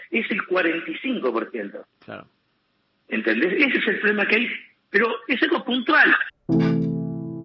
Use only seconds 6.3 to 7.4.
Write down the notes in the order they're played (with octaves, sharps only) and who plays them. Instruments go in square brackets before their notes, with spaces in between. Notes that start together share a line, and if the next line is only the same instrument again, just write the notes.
[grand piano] C3 E3 A3